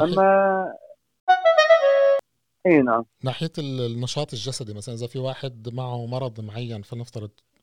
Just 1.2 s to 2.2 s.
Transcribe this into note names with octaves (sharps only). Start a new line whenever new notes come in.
F#5
E5
D#5
E5
C#5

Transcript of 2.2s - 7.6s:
إي نعم. ناحية النشاط الجسدي مثلا إذا في واحد معه مرض معين فلنفترض